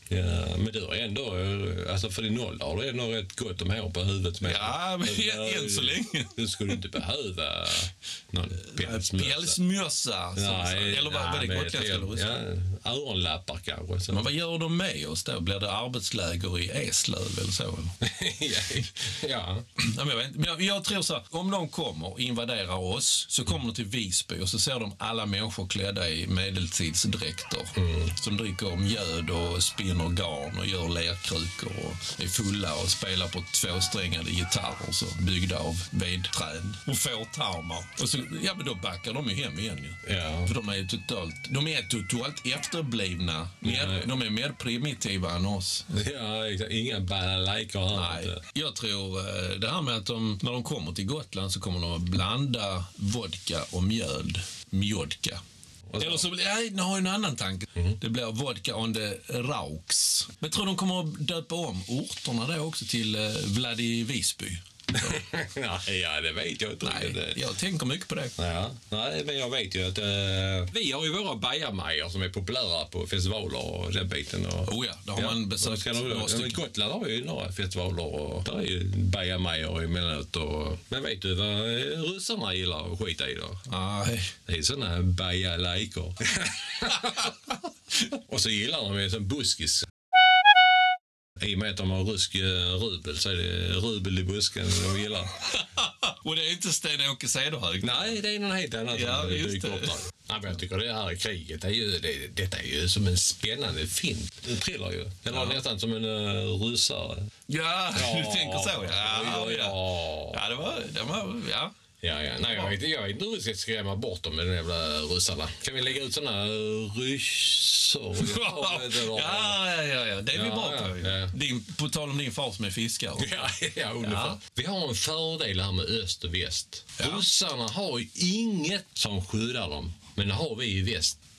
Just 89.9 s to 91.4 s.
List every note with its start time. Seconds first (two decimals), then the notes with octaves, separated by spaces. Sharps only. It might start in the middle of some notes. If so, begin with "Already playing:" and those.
90.13 F#5
90.44 G#5
90.55 F#5